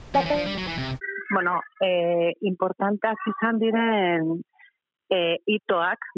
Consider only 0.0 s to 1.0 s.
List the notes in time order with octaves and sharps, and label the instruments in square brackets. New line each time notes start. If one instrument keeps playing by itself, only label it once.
[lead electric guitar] F3 [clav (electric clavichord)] C#4
[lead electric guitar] E3
[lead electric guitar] F3 [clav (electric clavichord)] D4
[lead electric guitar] G3
F#3
E3
C3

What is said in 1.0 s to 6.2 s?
bueno, e, importanteak izan diren e, itoak,